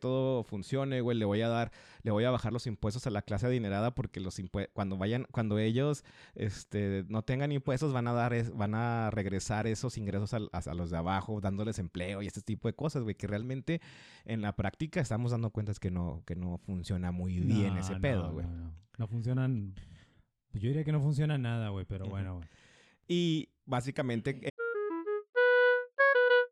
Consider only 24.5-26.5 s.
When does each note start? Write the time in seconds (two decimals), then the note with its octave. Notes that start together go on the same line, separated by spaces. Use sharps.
24.59 A#4
24.74 G#4
24.90 E4
25.06 G#4
25.36 B4
25.99 C#5
26.15 B4
26.30 B4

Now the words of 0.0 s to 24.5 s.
todo funcione, güey, le voy a dar, le voy a bajar los impuestos a la clase adinerada porque los cuando vayan, cuando ellos este no tengan impuestos van a dar es- van a regresar esos ingresos a, a los de abajo, dándoles empleo y este tipo de cosas, güey, que realmente en la práctica estamos dando cuenta que no, que no funciona muy bien No, ese pedo, güey. No, no. No funcionan. pues Yo diría que no funciona nada, güey, pero bueno, güey. Y básicamente